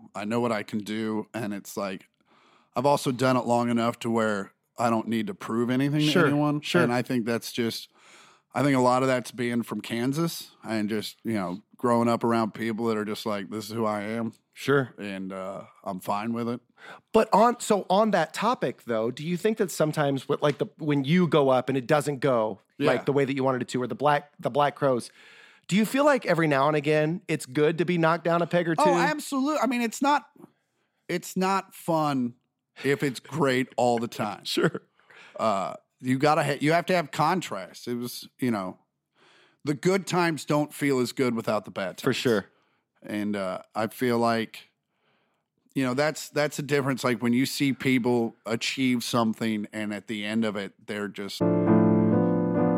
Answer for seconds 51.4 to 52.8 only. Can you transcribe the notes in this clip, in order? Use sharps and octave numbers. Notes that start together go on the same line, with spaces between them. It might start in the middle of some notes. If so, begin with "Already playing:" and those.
Already playing: A2 F3 A3 D4
A2 F3 A3 D4
F3 B3 D4
F3 B3 D4